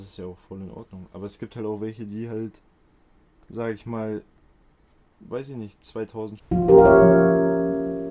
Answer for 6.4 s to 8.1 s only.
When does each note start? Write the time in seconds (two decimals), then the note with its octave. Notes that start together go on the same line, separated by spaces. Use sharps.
6.51 F3 F4
6.68 C#4 G4 A#4
6.78 F5
6.85 C#4 C#5 E5
7.02 F3
7.19 F3
7.36 C#4
7.52 C#4
7.69 F3
7.86 F3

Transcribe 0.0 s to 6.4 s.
ist ja auch voll in Ordnung. Aber es gibt halt auch welche, die halt, sag ich mal, weiß ich nicht, 2000